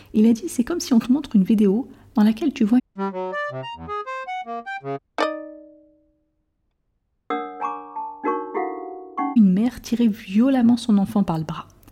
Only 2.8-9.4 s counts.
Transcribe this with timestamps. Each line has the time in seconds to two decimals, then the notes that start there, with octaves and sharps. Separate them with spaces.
2.98 G3
3.13 F#3
3.32 D5
3.51 C3
3.63 A#5
3.75 E2
3.88 G#4
4.06 C5
4.27 F#5
4.46 A#3
4.66 G5
4.83 C#3
5.18 D#4 D5 D#5
7.30 D4 A#4 C#5 F#5 D#6 E6
7.60 C#5 G#5 A#5 C#6 D6
7.96 A5
8.24 D4 D#4 F#4 A#4 C#5 C#6
8.54 E4 F#4 G4 A4 F5 F#5
9.18 C#4 D#4 F#5 B5 C#6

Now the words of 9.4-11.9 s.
une mère tirer violemment son enfant par le bras.